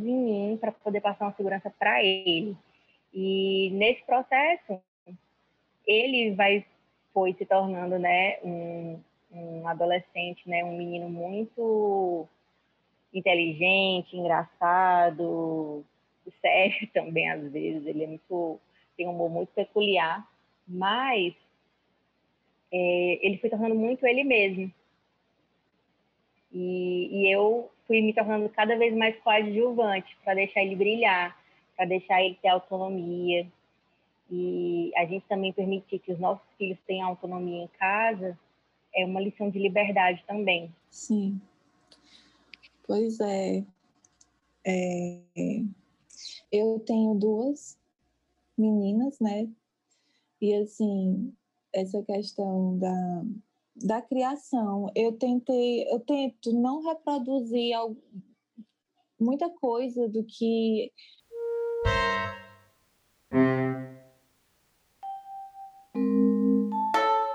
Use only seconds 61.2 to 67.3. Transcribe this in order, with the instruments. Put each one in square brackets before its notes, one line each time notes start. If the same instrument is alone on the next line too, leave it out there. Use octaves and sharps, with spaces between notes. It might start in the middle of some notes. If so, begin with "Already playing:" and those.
[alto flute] A#4
[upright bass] G2 [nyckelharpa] C5 [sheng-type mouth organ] C#5 E5 A#5
[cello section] C3
[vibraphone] G5
G#3 C4 A#4
A5
[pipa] A4 [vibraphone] C#5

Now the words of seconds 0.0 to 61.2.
em mim para poder passar uma segurança para ele. E nesse processo, ele vai foi se tornando, né, um, um adolescente, né, um menino muito inteligente, engraçado, sério também às vezes. Ele é muito tem um humor muito peculiar, mas é, ele foi tornando muito ele mesmo. E, e eu fui me tornando cada vez mais coadjuvante para deixar ele brilhar, para deixar ele ter autonomia. E a gente também permitir que os nossos filhos tenham autonomia em casa é uma lição de liberdade também. Sim. Pois é. é. Eu tenho duas meninas, né? E assim, essa questão da da criação. Eu tentei, eu tento não reproduzir muita coisa do que